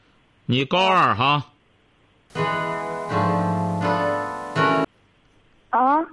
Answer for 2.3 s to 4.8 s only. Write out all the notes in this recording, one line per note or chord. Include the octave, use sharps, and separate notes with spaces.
E3 G#3 B3
G#2 F3 A3 D4 G4
G3 B3 D4 F4 A4
E3 A3 C#4 F#4 A#4